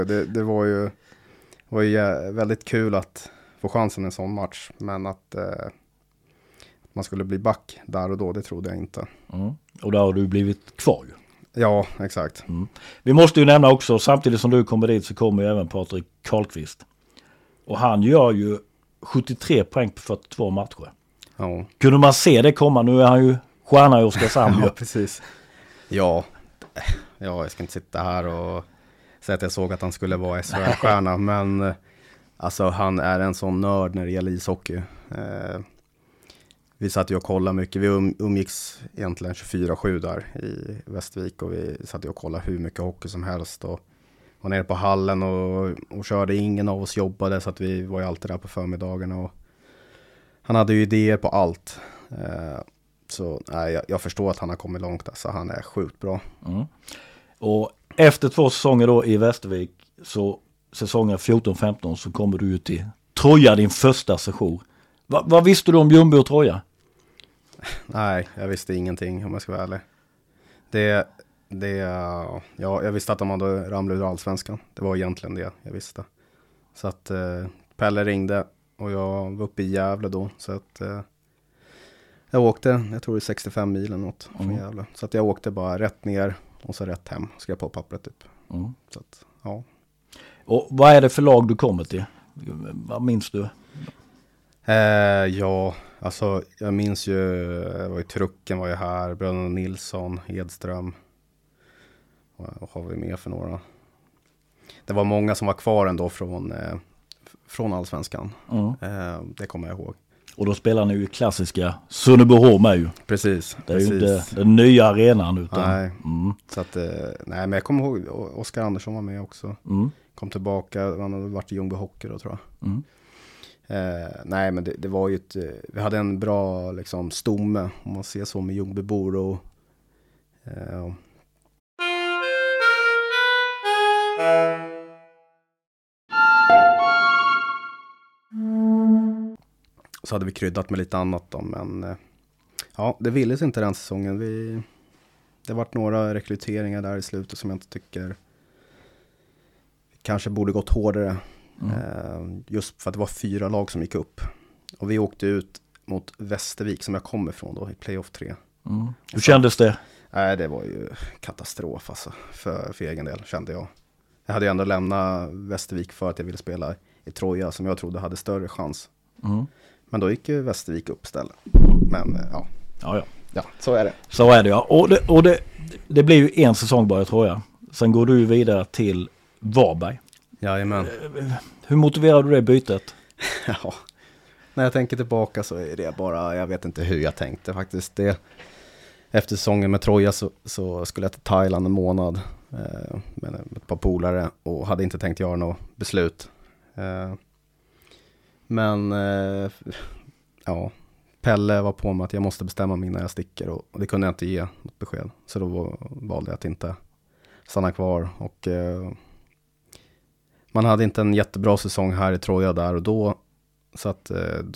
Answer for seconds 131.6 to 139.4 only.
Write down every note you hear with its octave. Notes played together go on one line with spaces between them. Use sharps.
F4
C5
A#4
B4
G#4
E3
A5 F6
F5
C#6 F6
A3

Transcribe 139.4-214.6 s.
så hade vi kryddat med lite annat då men eh, ja det ville sig inte den säsongen. Vi, det varit några rekryteringar där i slutet som jag inte tycker kanske borde gått hårdare. Mm. Eh, just för att det var fyra lag som gick upp. Och vi åkte ut mot Västervik som jag kommer ifrån då i playoff 3. Mm. Hur kändes det? Nej, det var ju katastrof alltså, för, för egen del kände jag. Jag hade ju ändå lämnat Västervik för att jag ville spela i Troja som jag trodde hade större chans. Mm. Men då gick ju Västervik upp istället. Men eh, ja. Ja, ja. Ja, så är det. Så är det ja. Och det, och det, det blir ju en säsong bara i Troja. Sen går du vidare till Varberg. Jajamän. Eh, hur motiverar du det bytet? ja, när jag tänker tillbaka så är det bara, jag vet inte hur jag tänkte faktiskt. Det, efter säsongen med Troja så, så, skulle jag till Thailand en månad eh, med ett par polare och hade inte tänkt göra något beslut. Eh, men eh, ja, Pelle var på mig att jag måste bestämma mig innan jag sticker och, och det kunde jag inte ge något besked. Så då valde jag att inte stanna kvar och eh, man hade inte en jättebra säsong här i Troja där och då. Så att, eh,